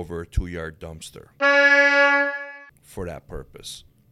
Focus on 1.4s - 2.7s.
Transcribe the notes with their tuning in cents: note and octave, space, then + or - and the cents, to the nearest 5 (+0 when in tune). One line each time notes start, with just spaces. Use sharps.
C#4 +40 C#5 +25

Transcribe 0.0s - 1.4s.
over a two yard dumpster